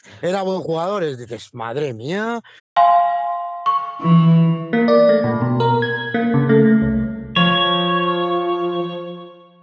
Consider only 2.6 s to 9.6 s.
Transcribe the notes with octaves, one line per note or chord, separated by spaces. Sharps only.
F5 G#5 C6
C#6
E3
A#3
D5
A3
A#2
B2
A#4
G#6
A#3
C#3
A3
C2
F3 C#5